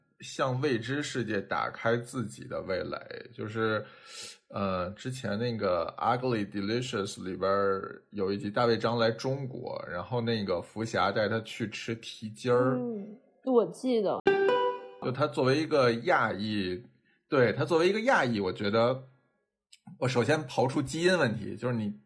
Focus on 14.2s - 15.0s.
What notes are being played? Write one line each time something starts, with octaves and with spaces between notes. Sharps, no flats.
G4
B4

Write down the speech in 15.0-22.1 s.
就他作为一个亚裔，对他作为一个亚裔，我觉得我首先刨出基因问题，就是你。